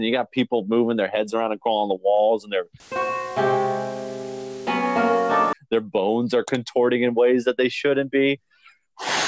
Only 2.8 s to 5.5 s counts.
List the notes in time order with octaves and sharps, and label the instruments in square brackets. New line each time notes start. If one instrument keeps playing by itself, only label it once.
[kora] F#4 C5
C3 G#3 G4
F#3 B3 C#4
A#3 F#4 A#4
D4 D#4 A4 D5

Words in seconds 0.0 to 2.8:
and you got people moving their heads around and crawling on the walls and their